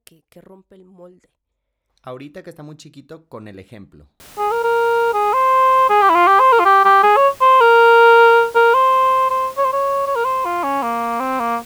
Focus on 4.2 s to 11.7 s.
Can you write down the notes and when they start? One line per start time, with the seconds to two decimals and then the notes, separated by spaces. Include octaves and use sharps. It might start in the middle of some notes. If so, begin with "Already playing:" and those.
4.38 G#4
4.51 A#4
4.64 A#4
5.14 G#4
5.33 C5
5.90 G#4
6.02 G4
6.10 E4
6.15 F4
6.27 G4
6.40 C5
6.53 A#4
6.60 F4
6.65 G4
6.85 G4
7.03 G#4
7.17 C#5
7.41 C5
7.61 A#4
8.55 A#4
8.74 C5
9.30 C5
9.57 C#5
9.65 C5
9.73 C#5
10.07 C#5
10.16 A#4
10.25 C5
10.45 F4
10.63 C#4
10.83 A#3
11.20 C4
11.40 A#3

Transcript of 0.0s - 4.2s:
Que, que rompe el molde. Ahorita que está muy chiquito, con el ejemplo.